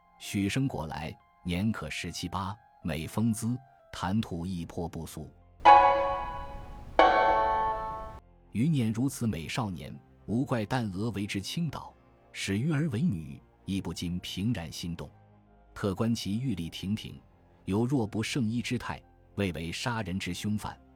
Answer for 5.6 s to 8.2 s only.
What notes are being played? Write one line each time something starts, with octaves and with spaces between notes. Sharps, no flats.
C#5 F#5 G#5 B5
A3 C#5 F#5 G5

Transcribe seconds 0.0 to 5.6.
许生果来，年可十七八，美风姿，谈吐亦颇不俗。